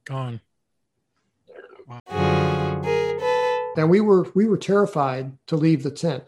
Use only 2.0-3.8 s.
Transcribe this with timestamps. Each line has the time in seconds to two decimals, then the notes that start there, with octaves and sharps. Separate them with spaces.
2.11 F#2 D3 F3 F#4 G#4
2.84 G#4 A#4
3.21 A4 B4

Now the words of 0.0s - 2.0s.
Gone. Wow.